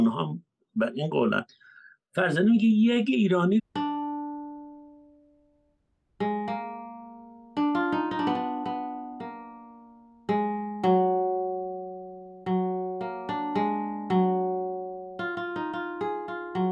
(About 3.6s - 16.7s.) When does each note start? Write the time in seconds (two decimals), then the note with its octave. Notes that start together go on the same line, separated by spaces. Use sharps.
3.75 D4
6.20 G#3
6.48 A#3
7.57 D4
7.75 F4
7.92 D#4
8.11 D#4
8.19 D4
8.27 B3
8.35 D4
8.66 B3
9.20 A#3
10.29 G#3
10.83 F#3
12.46 F#3
13.01 A#3
13.29 D4
13.55 G#3
14.10 F#3
15.19 F4
15.37 F4
15.56 D#4
15.73 F4
16.01 G#4
16.28 F4
16.55 F#3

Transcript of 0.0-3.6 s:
اونها هم بر این قولن. فرزانه میگه یک ایرانی